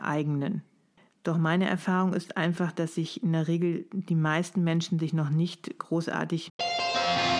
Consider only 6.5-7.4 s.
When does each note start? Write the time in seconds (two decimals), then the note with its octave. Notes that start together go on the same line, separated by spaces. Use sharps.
6.61 F5
6.79 C5
6.95 C4 F5
7.16 C3 F4